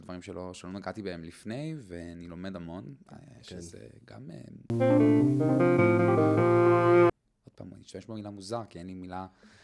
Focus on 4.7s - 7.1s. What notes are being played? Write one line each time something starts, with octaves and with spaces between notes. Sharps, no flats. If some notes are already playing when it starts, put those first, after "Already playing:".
Already playing: A#2
C4
D4
A3
C3
D#3
C4
F3
A2 F3
F3
G4
D#3
A#2 F3
F4